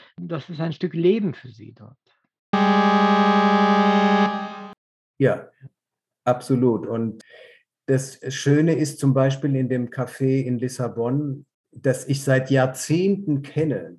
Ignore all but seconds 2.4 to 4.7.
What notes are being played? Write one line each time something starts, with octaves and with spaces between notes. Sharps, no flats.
G3 G#3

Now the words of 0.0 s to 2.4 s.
das ist ein Stück Leben für Sie dort.